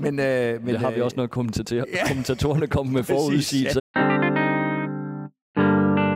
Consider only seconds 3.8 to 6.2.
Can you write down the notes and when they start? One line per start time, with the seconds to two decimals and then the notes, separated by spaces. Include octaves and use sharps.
3.96 D3 G3 C4 D#4
4.10 G4
4.22 F4
4.36 D#4
5.56 G2 D3 G3 A#3
5.97 D4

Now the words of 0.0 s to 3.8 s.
Men, øh, men, det har vi også noget kommentator. Ja. Kommentatorerne kommer med forudsigelser.